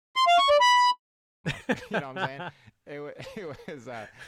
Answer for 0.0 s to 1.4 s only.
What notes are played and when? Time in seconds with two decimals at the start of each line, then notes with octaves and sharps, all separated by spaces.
0.16 C6
0.27 F5
0.38 C#6
0.49 D5
0.60 B5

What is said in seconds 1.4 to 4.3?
like, you know what I'm saying? It, it was, uh,